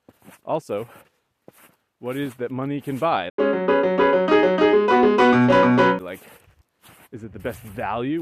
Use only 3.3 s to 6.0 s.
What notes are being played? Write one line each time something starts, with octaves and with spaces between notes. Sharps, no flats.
G#3 C#4
F#3
C#4 G#4 B4
F#3
C#4 G#4 B4
F#3
D#4 G#4
F#3
D#4 G#4
G#3
B3 F#4 B4
G#3
B3 F#4 B4
B2
F#3 C#4 B4
B2
F#3 C#4 B4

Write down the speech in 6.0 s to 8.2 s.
Like, is it the best value?